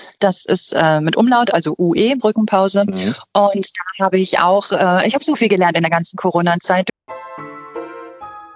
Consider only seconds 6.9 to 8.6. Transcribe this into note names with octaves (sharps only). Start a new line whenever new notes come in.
C5 E5 A5 C6
D3 C6 C#6 E6 B6
E4 F4 A#4 C5
G#5 D#6 G#6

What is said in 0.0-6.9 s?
Das ist äh, mit Umlaut, also UE, Rückenpause. Mhm. Und da habe ich auch, äh, ich habe so viel gelernt in der ganzen Corona-Zeit.